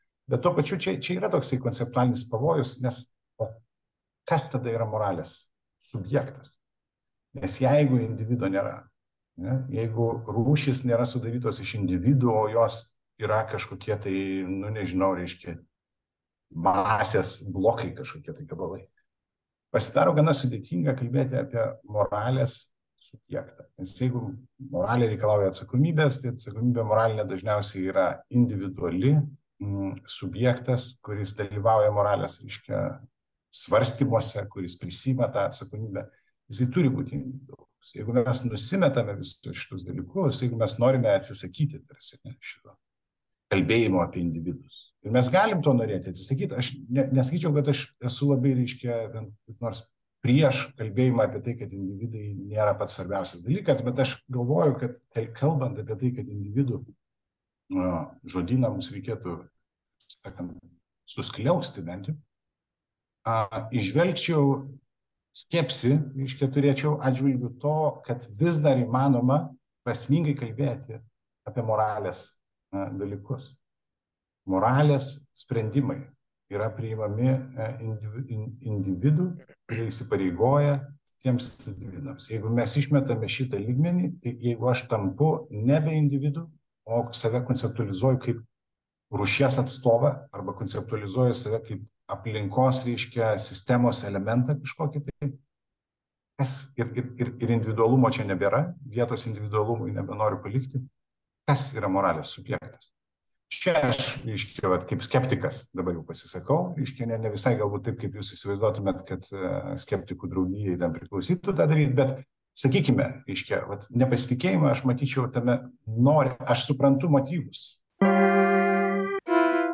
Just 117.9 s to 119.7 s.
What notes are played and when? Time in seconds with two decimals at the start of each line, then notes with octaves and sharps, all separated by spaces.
118.02 G3 F4 G4 C#5
119.28 E4 F4 B4